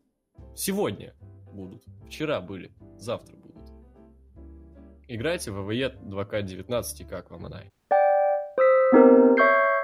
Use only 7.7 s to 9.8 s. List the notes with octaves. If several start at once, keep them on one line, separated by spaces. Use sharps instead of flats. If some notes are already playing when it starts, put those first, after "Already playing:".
D5 F#5 G5
C5 D#6 E6 B6
B3 C4 D#4 G4 A#4 C5
C#5 E5 C#6 E6 G6 C7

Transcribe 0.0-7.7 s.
Сегодня будут. Вчера были. Завтра будут. Играйте в ВВЕ 2К19, и как вам она?